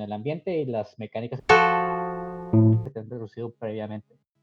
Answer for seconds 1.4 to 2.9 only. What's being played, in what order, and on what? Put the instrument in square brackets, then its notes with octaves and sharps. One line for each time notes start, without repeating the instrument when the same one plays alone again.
[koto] F3 F#4 A4
[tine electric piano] A2